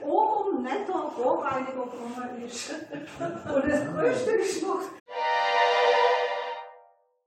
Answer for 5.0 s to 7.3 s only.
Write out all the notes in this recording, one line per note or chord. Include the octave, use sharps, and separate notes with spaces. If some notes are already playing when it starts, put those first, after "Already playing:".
B4 D5 D#5 F5 G5 A#5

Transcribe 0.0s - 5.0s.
oben netter Rohrreiniger gekommen ist. Und das Größte ist noch,